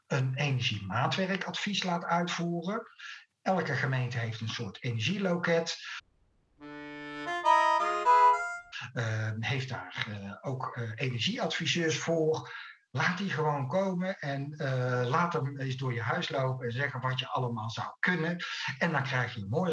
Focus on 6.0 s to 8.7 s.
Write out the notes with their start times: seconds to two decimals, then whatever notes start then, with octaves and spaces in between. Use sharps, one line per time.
6.60 D3
7.26 F4
7.45 E4 D#5 A#5
7.79 G#3 F4 D#6
8.05 G#4 B4 E5
8.33 F5